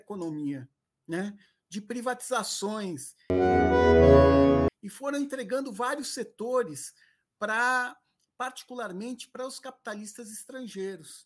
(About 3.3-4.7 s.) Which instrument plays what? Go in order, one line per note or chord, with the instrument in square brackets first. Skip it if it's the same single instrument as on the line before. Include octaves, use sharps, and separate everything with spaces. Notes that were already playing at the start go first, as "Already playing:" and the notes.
Already playing: [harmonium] F#2
E2 F#5
E2 B4
C#3 C#5
E2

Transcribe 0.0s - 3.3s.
economia, né, de privatizações,